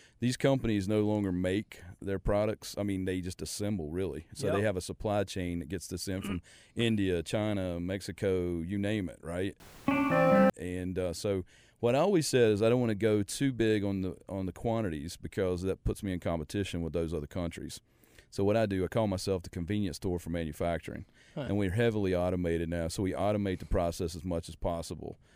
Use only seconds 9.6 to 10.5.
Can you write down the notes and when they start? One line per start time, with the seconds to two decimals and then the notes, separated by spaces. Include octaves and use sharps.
9.88 C#4 D4
10.10 E3 C4 D5
10.32 G3 A3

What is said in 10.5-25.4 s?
And uh, so what I always said is I don't want to go too big on the on the quantities because that puts me in competition with those other countries. So what I do, I call myself the convenience store for manufacturing, and we're heavily automated now. So we automate the process as much as possible.